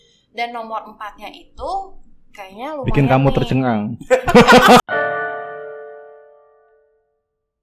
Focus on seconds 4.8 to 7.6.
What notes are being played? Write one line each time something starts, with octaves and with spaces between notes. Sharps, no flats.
A4 D5 D#5 F5 F#5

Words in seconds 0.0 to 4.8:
Dan nomor empatnya itu kayaknya lumayan Bikin kamu nih. tercengang.